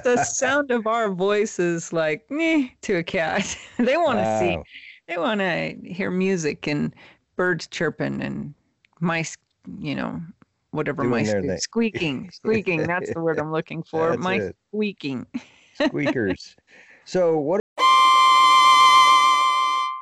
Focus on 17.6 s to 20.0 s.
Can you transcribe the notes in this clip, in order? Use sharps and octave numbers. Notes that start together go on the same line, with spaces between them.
C6 D6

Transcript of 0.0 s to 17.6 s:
the sound of our voices, like me to a cat, they want to wow. see, they want to hear music and birds chirping and mice, you know, whatever my squeaking, squeaking. That's the word I'm looking for. my it. squeaking. Squeakers. So, what